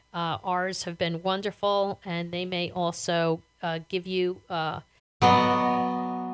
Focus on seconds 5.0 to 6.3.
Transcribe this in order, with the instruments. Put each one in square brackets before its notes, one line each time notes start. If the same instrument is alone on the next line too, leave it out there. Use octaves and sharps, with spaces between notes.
[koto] F#3 B3 D5 D#5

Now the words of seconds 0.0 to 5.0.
uh, ours have been wonderful, and they may also uh, give you uh,